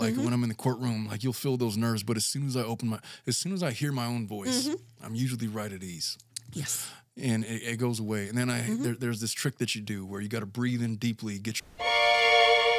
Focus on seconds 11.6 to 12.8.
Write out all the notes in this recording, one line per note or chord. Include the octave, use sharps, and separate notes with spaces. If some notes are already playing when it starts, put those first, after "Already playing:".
A#4 D5 F5 C#6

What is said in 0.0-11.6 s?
Like Mm-hmm. when I'm in the courtroom, like you'll feel those nerves, but as soon as I open my, as soon as I hear my own voice, Mm-hmm. I'm usually right at ease, yes, and it, it goes away. And then I Mm-hmm. there, there's this trick that you do where you got to breathe in deeply, get